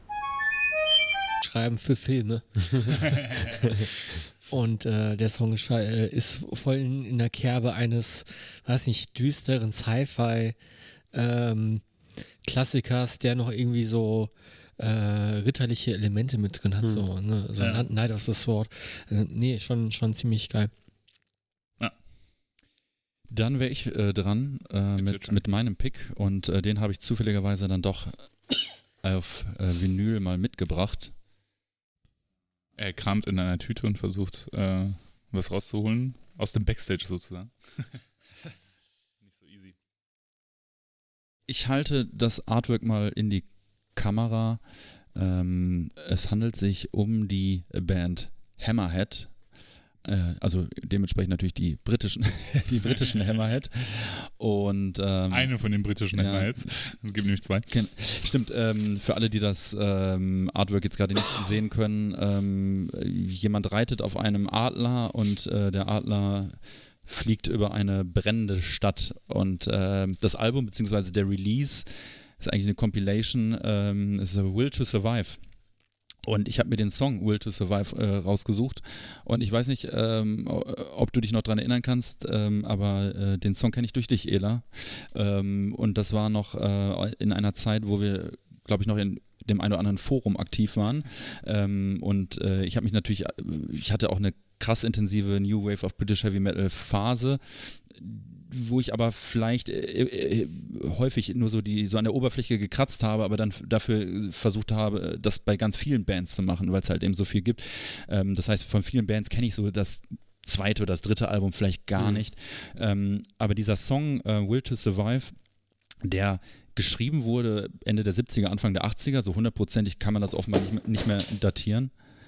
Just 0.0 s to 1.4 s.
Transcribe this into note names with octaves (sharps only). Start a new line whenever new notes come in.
G#5
C#6
A6
D#7
D#5
G7
D7
G5
A5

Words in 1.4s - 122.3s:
schreiben für Filme. und äh, der Song äh, ist voll in, in der Kerbe eines, weiß nicht, düsteren Sci-Fi ähm, Klassikers, der noch irgendwie so äh, ritterliche Elemente mit drin hat, so, ne? so Ja. Night of the Sword. Äh, nee, schon, schon ziemlich geil. Dann wäre ich äh, dran äh, mit, mit meinem Pick und äh, den habe ich zufälligerweise dann doch auf äh, Vinyl mal mitgebracht. Er kramt in einer Tüte und versucht, äh, was rauszuholen. Aus dem Backstage sozusagen. Nicht so easy. Ich halte das Artwork mal in die Kamera. Ähm, es handelt sich um die Band Hammerhead. Äh, also dementsprechend natürlich die britischen, die britischen Hammerhead. Und ähm, Eine von den britischen Ja. Hammerheads. Es gibt nämlich zwei. Stimmt, ähm, für alle, die das ähm, Artwork jetzt gerade nicht sehen können, ähm, jemand reitet auf einem Adler und äh, der Adler fliegt über eine brennende Stadt und äh, das Album beziehungsweise der Release ist eigentlich eine Compilation, ähm, ist a Will to Survive. Und ich habe mir den Song Will to Survive äh, rausgesucht. Und ich weiß nicht, ähm, ob du dich noch dran erinnern kannst, ähm, aber äh, den Song kenne ich durch dich, Ela. Ähm, und das war noch äh, in einer Zeit, wo wir, glaube ich, noch in dem einen oder anderen Forum aktiv waren. Ähm, und äh, ich habe mich natürlich, ich hatte auch eine krass intensive New Wave of British Heavy Metal Phase wo ich aber vielleicht äh, äh, häufig nur so die so an der Oberfläche gekratzt habe, aber dann dafür versucht habe, das bei ganz vielen Bands zu machen, weil es halt eben so viel gibt. Ähm, das heißt, von vielen Bands kenne ich so das zweite oder das dritte Album vielleicht gar nicht. Ähm, aber dieser Song äh, Will to Survive, der geschrieben wurde Ende der 70er, Anfang der 80er, so hundertprozentig kann man das offenbar nicht, mehr- nicht mehr datieren.